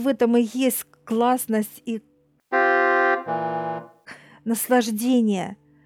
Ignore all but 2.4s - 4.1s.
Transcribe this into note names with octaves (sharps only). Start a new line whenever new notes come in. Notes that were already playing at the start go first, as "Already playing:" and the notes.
C4 F4 G4
A#2 E3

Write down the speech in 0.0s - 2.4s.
в этом и есть классность и